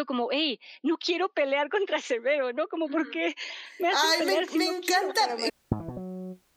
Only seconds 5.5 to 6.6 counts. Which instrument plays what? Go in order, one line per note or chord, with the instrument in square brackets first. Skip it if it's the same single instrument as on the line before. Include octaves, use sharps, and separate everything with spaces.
[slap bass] G#2
E3
B2
F#3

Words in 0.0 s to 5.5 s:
como, hey, no quiero pelear contra Severo, ¿no? Como, ¿por qué me Ay, pelear me, me encanta, creo,